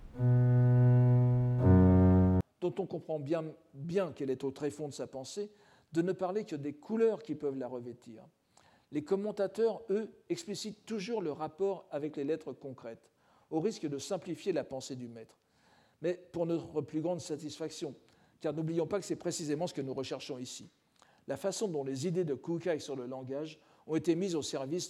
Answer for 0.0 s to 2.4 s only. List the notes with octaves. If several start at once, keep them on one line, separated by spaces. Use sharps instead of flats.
B2
F#2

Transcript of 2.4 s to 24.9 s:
dont on comprend bien, bien qu'elle est au tréfonds de sa pensée, de ne parler que des couleurs qui peuvent la revêtir. Les commentateurs, eux, explicitent toujours le rapport avec les lettres concrètes, au risque de simplifier la pensée du maître. Mais pour notre plus grande satisfaction, car n'oublions pas que c'est précisément ce que nous recherchons ici. La façon dont les idées de Kukai sur le langage ont été mises au service